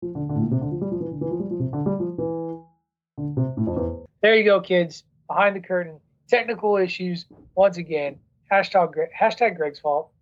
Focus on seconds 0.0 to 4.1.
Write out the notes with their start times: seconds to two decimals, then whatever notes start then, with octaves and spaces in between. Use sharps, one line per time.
0.02 F3
0.15 D3
0.29 D3
0.35 A2
0.42 A#2
0.51 C3
0.61 D3
0.72 F3
0.81 G3
0.92 F3
1.00 E3
1.11 D3
1.21 E3
1.31 F3
1.40 G3
1.51 F3
1.59 C3
1.73 D3
1.86 G3
2.00 F3
2.18 E3
3.18 D3
3.37 C3
3.57 A2
3.67 F2
3.76 E2